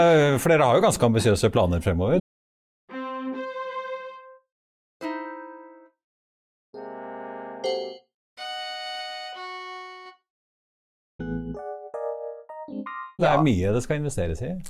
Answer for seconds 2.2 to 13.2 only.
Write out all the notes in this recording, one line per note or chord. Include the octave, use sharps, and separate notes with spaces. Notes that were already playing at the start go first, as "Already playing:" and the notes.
C4
C5
D#4 E4 C5
C3 G#3 A#3 G#4
F#4 G4 A4 C5 F#5
D#5 F#5
F#4
A1 E3 A3 B3 G#4 F#6
G#4 D5 F#5
A#4 D5 D#5 F5 G#5
D#5 A#5
G#3 C4 D4
C6 D6 D#6 F6 A#6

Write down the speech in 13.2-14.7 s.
Det er mye det skal investeres i?